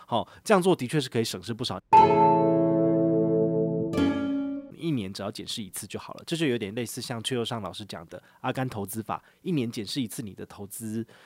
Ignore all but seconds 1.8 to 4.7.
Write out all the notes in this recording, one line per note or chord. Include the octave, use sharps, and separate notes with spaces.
A2 C3 E3 A3 G#4 A4 A5
C#4 D5